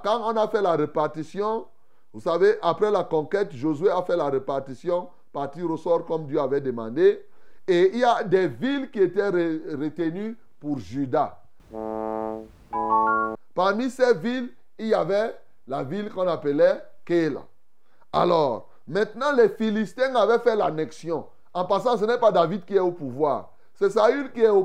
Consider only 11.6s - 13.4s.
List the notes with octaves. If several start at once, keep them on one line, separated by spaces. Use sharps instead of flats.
A2
A2 G#5 B5
A5 C#6
C#6 F6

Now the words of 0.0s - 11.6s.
Quand on a fait la répartition, vous savez, après la conquête, Josué a fait la répartition, partir au sort comme Dieu avait demandé. Et il y a des villes qui étaient retenues pour Juda.